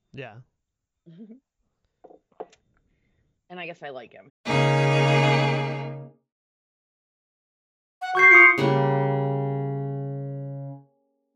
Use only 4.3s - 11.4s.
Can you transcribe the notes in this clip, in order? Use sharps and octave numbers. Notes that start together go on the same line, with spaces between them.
C#3 A#3 D#4 G#4
F#5
F#4 C#6 G6 C7
F4 D#6 C7 C#7
C#3 G3 A#3 F#5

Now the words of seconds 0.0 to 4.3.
Yeah. And I guess I like him.